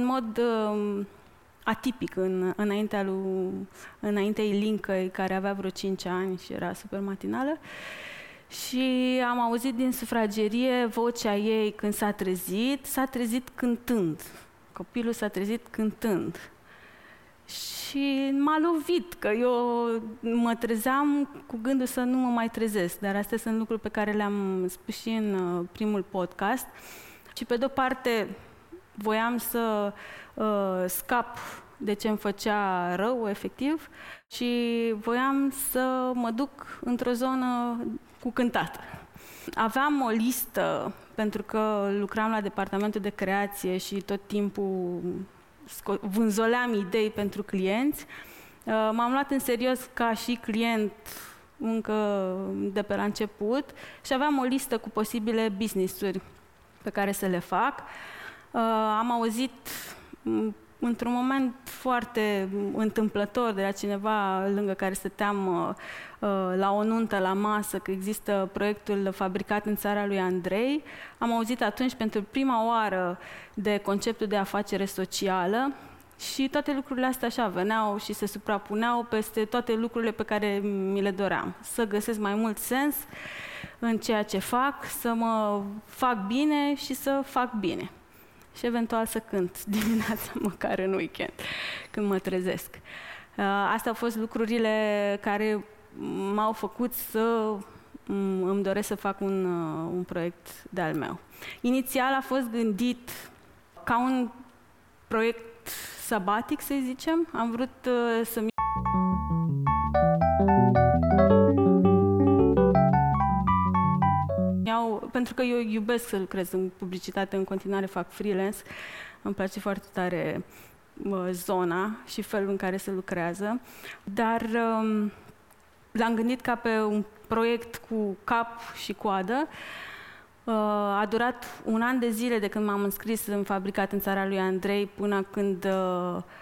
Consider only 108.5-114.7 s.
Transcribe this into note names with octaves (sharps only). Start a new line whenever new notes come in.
B1 A5 C#6
B1
A5 C#6
F#3
D2
E3
C#3
D2 A5 C#6
D2
D5 F#5
E3
E2 E5 G5
G3
F#5 A5
B2
E2 D5 F#5
E2
E5
G3 F#5
C#5 E5
G2 A4 C#5
C#4
G4
F#3
G2 G4
G2
C#4
G4
C#2 F#4 A4
F#3 G4 B4
C#3 E5 G5
C#2 F#5 A5
C#2 C#6
G5 B5
F#3
F#2 B5 D6
F#3
A5 C#6
D3
F#2 G5 B5
F#2
C#5 E5
F#3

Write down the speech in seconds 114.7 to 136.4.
iau, pentru că eu iubesc să lucrez în publicitate, în continuare fac freelance, îmi place foarte tare zona și felul în care se lucrează, dar um, l-am gândit ca pe un proiect cu cap și coadă. Uh, a durat un an de zile de când m-am înscris în fabricat în țara lui Andrei până când uh,